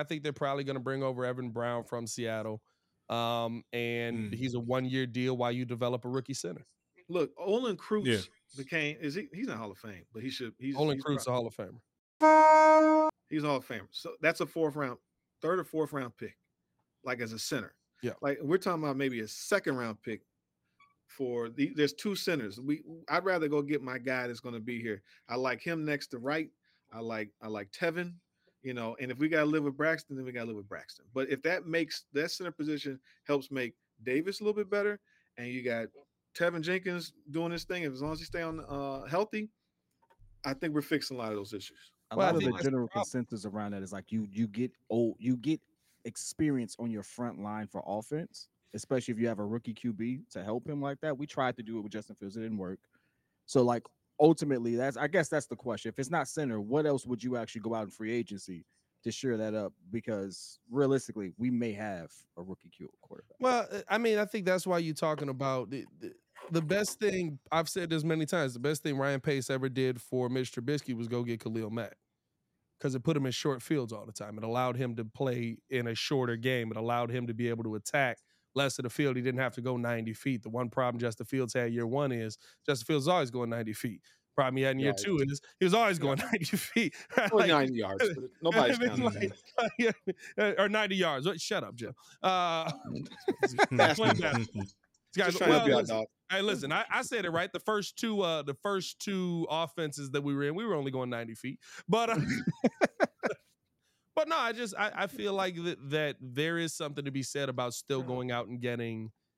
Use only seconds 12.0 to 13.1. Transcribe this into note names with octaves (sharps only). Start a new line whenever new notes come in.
D#4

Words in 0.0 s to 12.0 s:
I think they're probably going to bring over Evan Brown from Seattle, um, and Mm. he's a one year deal while you develop a rookie center. Look, Olin Kreutz Yeah. became is he? He's in Hall of Fame, but he should. He's Olin he's Kreutz, a Hall of Famer.